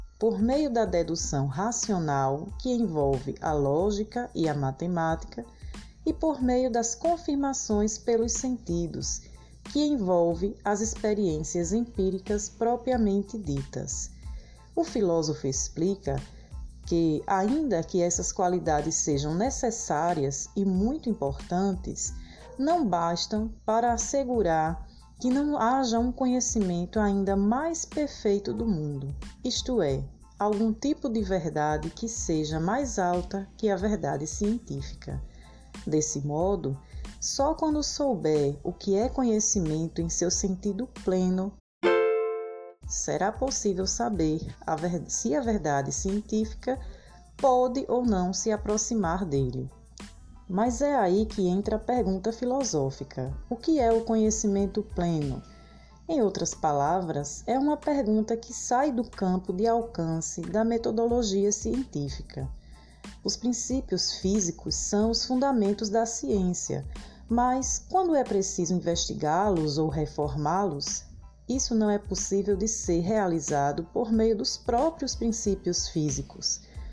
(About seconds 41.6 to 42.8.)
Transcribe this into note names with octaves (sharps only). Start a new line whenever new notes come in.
F4 A4 C5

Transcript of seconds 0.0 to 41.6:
por meio da dedução racional, que envolve a lógica e a matemática, e por meio das confirmações pelos sentidos que envolve as experiências empíricas propriamente ditas. O filósofo explica que, ainda que essas qualidades sejam necessárias e muito importantes, não bastam para assegurar que não haja um conhecimento ainda mais perfeito do mundo, isto é, algum tipo de verdade que seja mais alta que a verdade científica. Desse modo, só quando souber o que é conhecimento em seu sentido pleno,